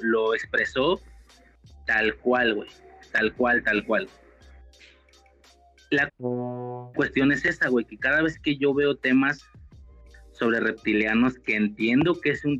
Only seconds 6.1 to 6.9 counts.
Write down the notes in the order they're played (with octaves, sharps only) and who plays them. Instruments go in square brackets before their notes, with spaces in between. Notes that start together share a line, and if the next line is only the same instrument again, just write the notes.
[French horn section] B2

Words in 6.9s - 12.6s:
cuestión es esa, güey, que cada vez que yo veo temas sobre reptilianos, que entiendo que es un